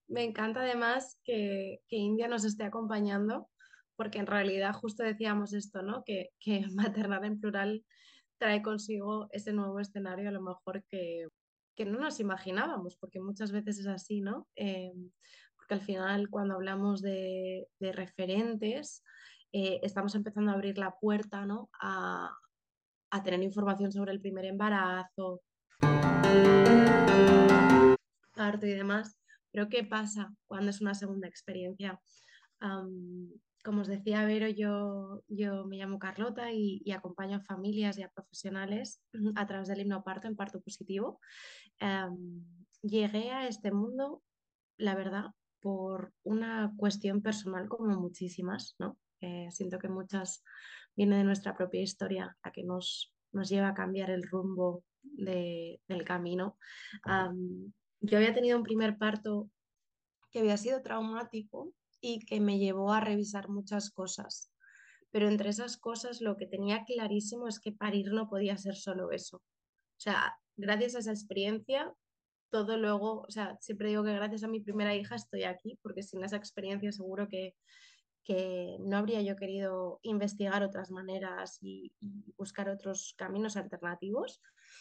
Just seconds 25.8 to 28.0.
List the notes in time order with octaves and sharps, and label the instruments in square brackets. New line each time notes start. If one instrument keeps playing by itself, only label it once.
[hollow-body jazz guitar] D3
F2
G3
D3
A#3
F2
G3
F2
F2
C3